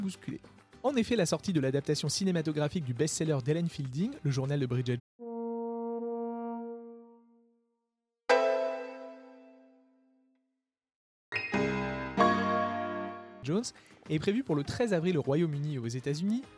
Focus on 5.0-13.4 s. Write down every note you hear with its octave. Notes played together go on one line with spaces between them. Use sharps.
A#3
A#3
C4 A4 B4 E5
A#6 C7 D#7
C2 G#4
G2 A#3 F4 D#5 C#6 G#6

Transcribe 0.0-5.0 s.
bousculés. En effet, la sortie de l'adaptation cinématographique du best-seller d'Ellen Fielding, le journal de Bridget